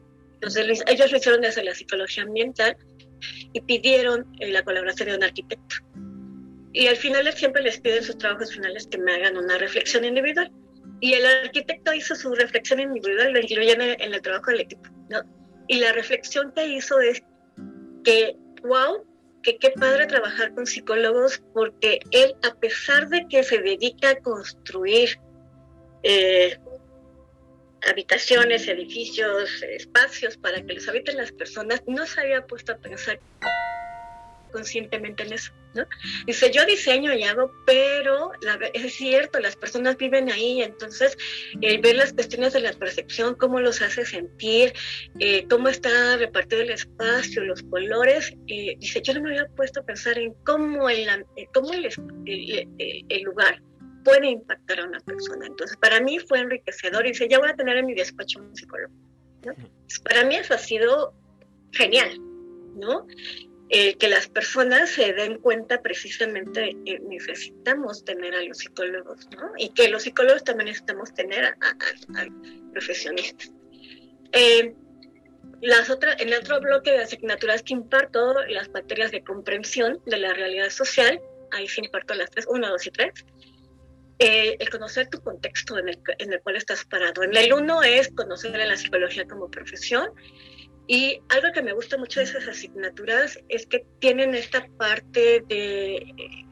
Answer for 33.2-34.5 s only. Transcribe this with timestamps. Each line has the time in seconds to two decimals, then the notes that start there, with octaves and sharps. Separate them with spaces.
33.42 F5 A#5 F#6 B6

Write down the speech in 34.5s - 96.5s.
conscientemente en eso, ¿no? Dice, yo diseño y hago, pero es cierto, las personas viven ahí, entonces el ver las cuestiones de la percepción, cómo los hace sentir, eh, cómo está repartido el espacio, los colores, eh, dice, yo no me había puesto a pensar en cómo el, eh, cómo el, el lugar puede impactar a una persona. Entonces, para mí fue enriquecedor y dice, ya voy a tener en mi despacho un psicólogo. Para mí eso ha sido genial, ¿no? que las personas se den cuenta precisamente que necesitamos tener a los psicólogos, ¿no? Y que los psicólogos también necesitamos tener a, profesionistas. Eh, las otras, en el otro bloque de asignaturas que imparto, las materias de comprensión de la realidad social, ahí sí imparto las tres, una, dos y tres. Eh, el conocer tu contexto en el, en el, cual estás parado. En el uno es conocer la psicología como profesión y algo que me gusta mucho de esas asignaturas es que tienen esta parte de,